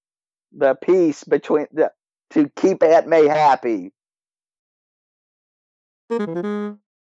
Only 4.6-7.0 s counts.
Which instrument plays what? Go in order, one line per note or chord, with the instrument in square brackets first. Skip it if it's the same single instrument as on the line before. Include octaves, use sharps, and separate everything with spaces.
[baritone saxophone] A#3
G#3
E3
F3
G#3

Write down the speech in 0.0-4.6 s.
The peace between the to keep Aunt May happy.